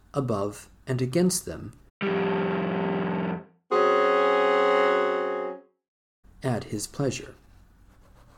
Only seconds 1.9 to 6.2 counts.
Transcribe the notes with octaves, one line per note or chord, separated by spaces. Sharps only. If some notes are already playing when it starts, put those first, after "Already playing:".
F2 G3
F#3 C4 C#4 F#4 G#4